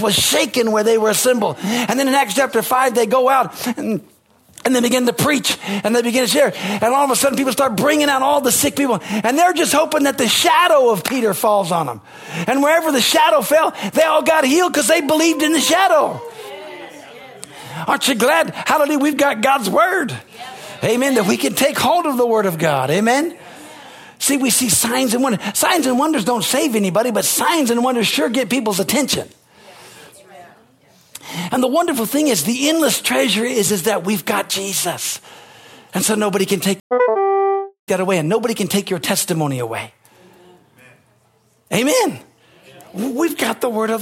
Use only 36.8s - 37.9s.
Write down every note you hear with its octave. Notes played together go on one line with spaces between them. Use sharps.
B3
B4
A3
G4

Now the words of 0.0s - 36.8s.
was shaken where they were assembled. And then in Acts chapter 5, they go out and and they begin to preach and they begin to share. And all of a sudden, people start bringing out all the sick people. And they're just hoping that the shadow of Peter falls on them. And wherever the shadow fell, they all got healed because they believed in the shadow. Aren't you glad? Hallelujah, we've got God's word. Amen. That we can take hold of the Word of God. Amen. See, we see signs and wonders. Signs and wonders don't save anybody, but signs and wonders sure get people's attention. And the wonderful thing is, the endless treasure is, is that we've got Jesus. And so nobody can take